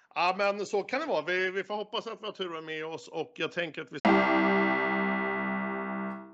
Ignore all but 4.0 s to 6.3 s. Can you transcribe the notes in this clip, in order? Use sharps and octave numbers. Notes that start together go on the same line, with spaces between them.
C2 G4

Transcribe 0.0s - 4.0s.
Ja, men så kan det vara. Vi, vi får hoppas att vi har turen med oss och jag tänker att vi